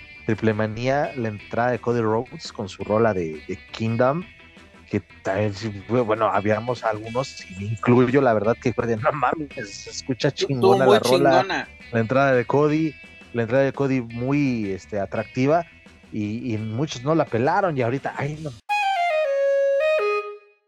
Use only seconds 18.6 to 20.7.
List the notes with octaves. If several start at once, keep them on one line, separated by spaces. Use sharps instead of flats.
G#5
G5
F5
D#5
C#5
D#5
G#4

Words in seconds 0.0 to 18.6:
triple manía, la entrada de Cody Rhodes con su rola de, de Kingdom, que bueno, habíamos algunos, y me incluyo, la verdad, que fue de no mames, se escucha chingona la rola. Chingona. La entrada de Cody, la entrada de Cody muy este, atractiva. Y, y, muchos no la pelaron y ahorita ay, no.